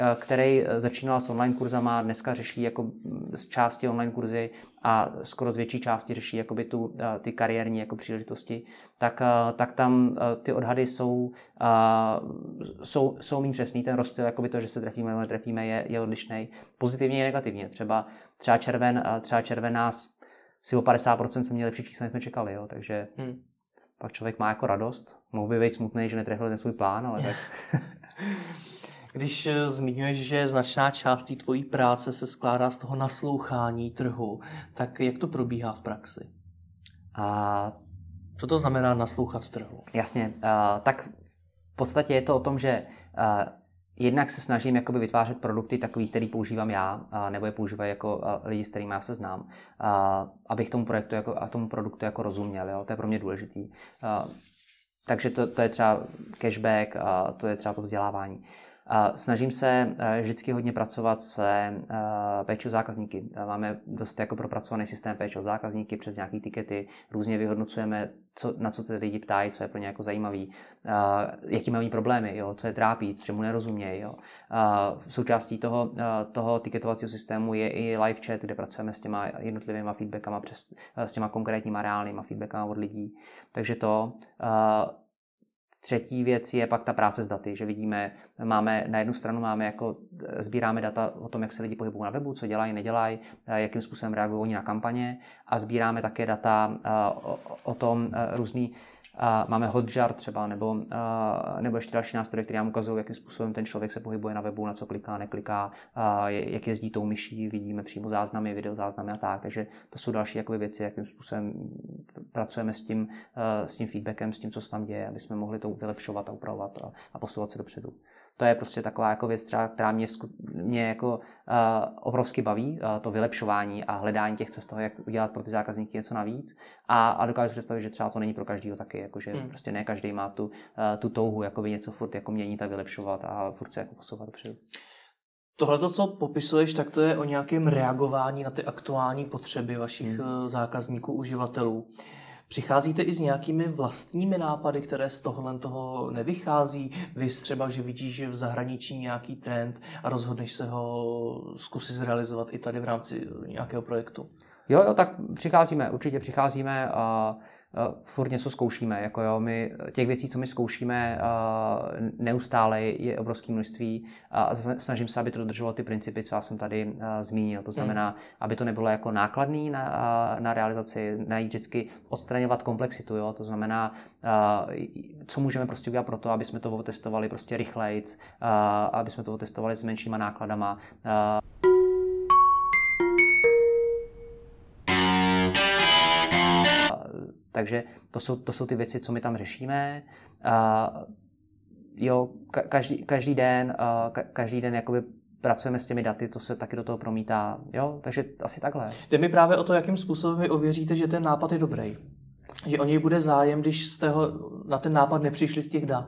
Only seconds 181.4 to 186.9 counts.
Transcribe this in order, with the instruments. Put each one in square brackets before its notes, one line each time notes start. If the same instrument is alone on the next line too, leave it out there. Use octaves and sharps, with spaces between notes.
[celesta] F#4
C#6
C7
F4
C#7
A#4
[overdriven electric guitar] F#2
G3
E4 G#4
F2
D4 D#4